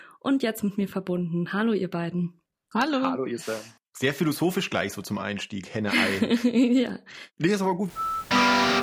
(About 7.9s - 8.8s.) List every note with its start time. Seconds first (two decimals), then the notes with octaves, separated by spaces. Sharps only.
7.97 E6
8.32 G3 A#3 B3 B5 D#6